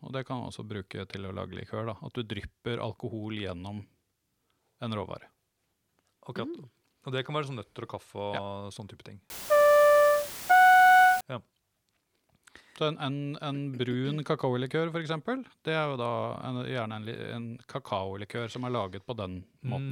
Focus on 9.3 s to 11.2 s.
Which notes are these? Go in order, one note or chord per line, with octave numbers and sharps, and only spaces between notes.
D5
F#5